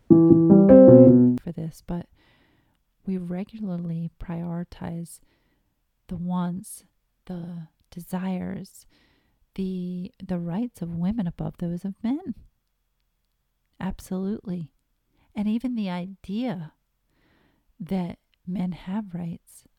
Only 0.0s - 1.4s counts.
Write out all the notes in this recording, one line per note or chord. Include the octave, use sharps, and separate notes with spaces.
E3
E3
G3
C4
B2
B2